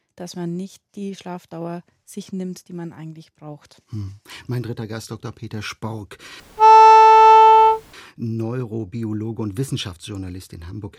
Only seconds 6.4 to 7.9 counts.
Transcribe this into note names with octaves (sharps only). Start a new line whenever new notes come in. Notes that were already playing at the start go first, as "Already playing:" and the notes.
A4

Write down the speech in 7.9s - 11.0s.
Neurobiologe und Wissenschaftsjournalist in Hamburg.